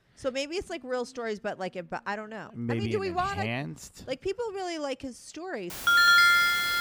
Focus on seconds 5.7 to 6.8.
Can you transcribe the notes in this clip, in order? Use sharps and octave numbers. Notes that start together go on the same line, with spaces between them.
F6
A6
F6
C7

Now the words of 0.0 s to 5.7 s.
So maybe it's like real stories, but like, it, but I don't know. Maybe I mean, do we want enhanced? Like, people really like his story.